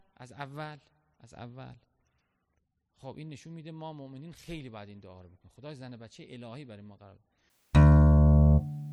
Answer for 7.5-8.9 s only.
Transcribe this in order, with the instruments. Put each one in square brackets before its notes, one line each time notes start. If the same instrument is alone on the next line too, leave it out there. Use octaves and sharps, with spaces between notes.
[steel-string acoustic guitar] D2